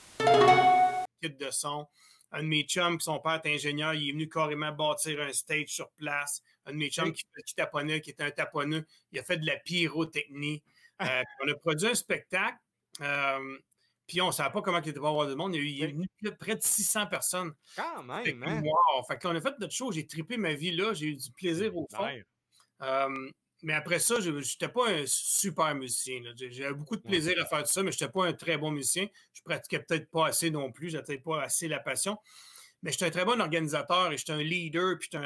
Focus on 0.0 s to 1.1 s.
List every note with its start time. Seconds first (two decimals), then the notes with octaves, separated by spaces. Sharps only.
0.20 A4
0.27 F5
0.34 G#4
0.41 F#4
0.48 F#5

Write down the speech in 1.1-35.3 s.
kit de son un de mes chums, son père est ingénieur, il est venu carrément bâtir un stage sur place. Un de mes chums qui, qui taponnait, qui était un taponneux, il a fait de la pyrotechnie. Euh, on a produit un spectacle. Euh, puis on ne savait pas comment il était pas avoir de monde. Il, y a eu près de 600 personnes. Quand même, hein? Wow! Fait qu'on a fait notre show. J'ai trippé ma vie là. J'ai eu du plaisir au fond. Euh, mais après ça, je n'étais pas un super musicien. J'avais beaucoup de plaisir à faire tout ça, mais je n'étais pas un très bon musicien. Je pratiquais peut-être pas assez non plus. Je n'avais peut-être pas assez la passion. Mais je suis un très bon organisateur et je suis un leader, puis je suis